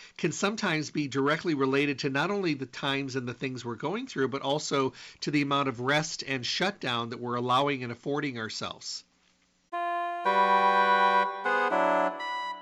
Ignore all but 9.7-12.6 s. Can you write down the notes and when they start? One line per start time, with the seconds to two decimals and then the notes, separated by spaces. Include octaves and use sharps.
9.73 F4
10.25 G3 F#4 B4 G5
11.45 B3 G#4 C5 F#5
11.71 F#3 D4 E4
12.20 B5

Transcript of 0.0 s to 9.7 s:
can sometimes be directly related to not only the times and the things we're going through, but also to the amount of rest and shutdown that we're allowing and affording ourselves.